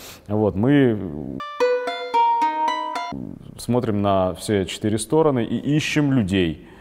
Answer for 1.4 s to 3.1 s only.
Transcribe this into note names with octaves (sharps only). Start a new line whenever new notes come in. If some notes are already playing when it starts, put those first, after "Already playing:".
Already playing: D5
B4
F5
A#4
D#4
B5
F5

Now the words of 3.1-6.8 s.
смотрим на все четыре стороны и ищем людей,